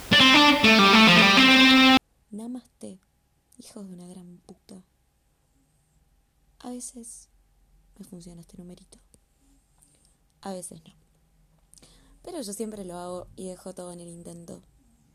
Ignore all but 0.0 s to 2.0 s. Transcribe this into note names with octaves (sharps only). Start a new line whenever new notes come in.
D4
C4
D4
A3
G3
A3
F3
A3
G3
C4